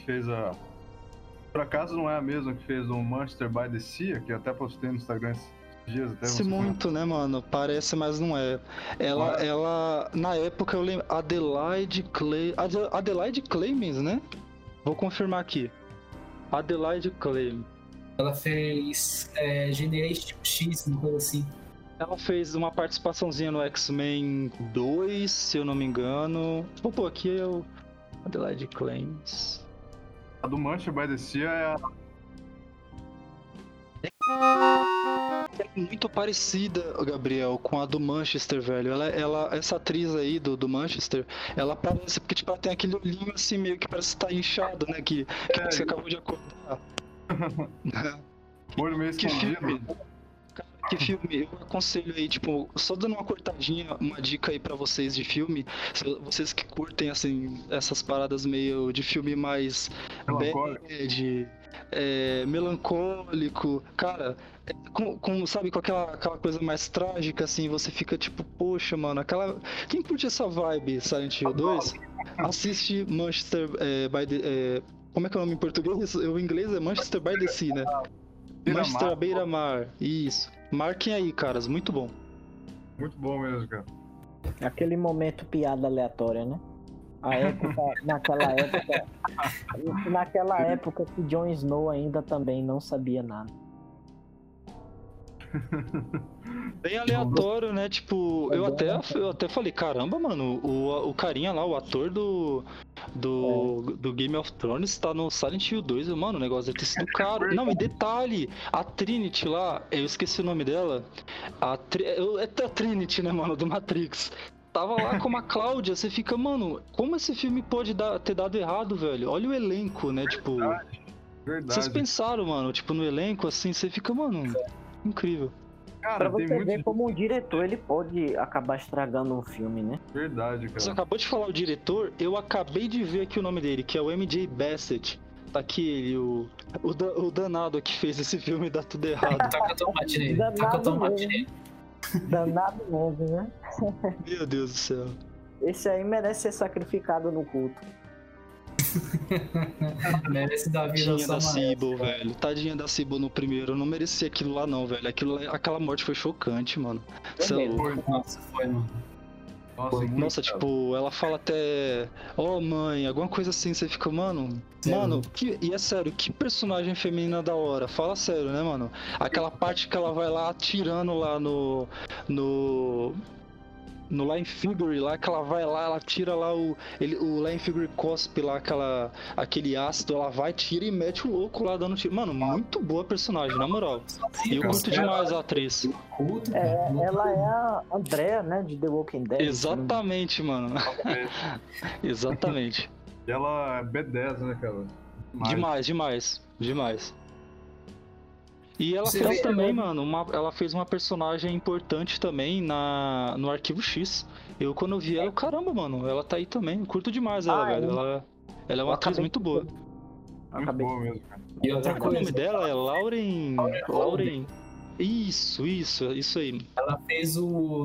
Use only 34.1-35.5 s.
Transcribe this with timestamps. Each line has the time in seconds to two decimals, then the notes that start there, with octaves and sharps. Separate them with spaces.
34.22 D#6
34.28 C4
34.41 D#6
34.55 F#4
34.61 A#5
34.79 F#4
35.05 C4
35.30 D#4